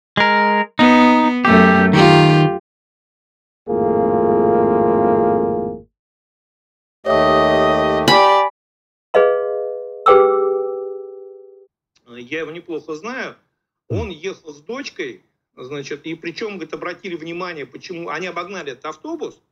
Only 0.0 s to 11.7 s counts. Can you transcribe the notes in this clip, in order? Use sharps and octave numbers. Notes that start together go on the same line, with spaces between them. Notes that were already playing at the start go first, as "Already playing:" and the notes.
G#3 A#4
B3 D#4
F#2 A3 G4
D#3 F4 G4
G#1 F2 A2 A#3 F4 G#4
D#2 A3 G4 C#5 D#5 E5 D#6
G4 D5 G#5 B5
G#4 B4 D#5 F5 C6
G4 G#4 B4 G5 D6 E6